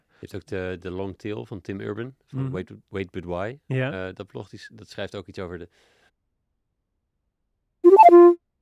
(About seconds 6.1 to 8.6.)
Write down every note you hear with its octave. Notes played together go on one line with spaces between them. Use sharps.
F4
G4
A5
F5
F4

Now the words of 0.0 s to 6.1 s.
Je hebt ook de, de Long Tail van Tim Urban, van Mhm. Wait, Wait But Why. Ja, Eh, dat blog die, dat schrijft ook iets over, de,